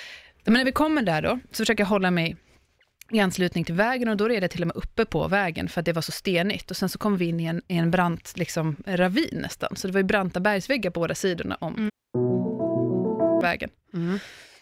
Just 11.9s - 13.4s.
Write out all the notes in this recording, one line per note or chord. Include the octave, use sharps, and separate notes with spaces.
B2
F#3
A3
E4
B2
F#3
A3
E4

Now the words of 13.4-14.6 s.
vägen. Mm.